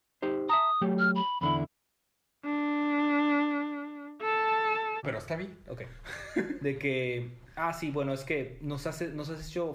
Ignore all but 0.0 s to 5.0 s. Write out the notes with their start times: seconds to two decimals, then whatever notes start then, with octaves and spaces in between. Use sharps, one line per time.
0.22 D#4 G4 C5
0.49 E5 A5 A#5 D#6
0.82 F#3 A3 G4
0.99 F6
1.16 B5
1.41 E2 D3 E4 B5
2.45 D4
4.22 A4 A5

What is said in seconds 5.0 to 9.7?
pero está bien. Ok. De que, ah, sí, bueno, es que nos, hace, nos has hecho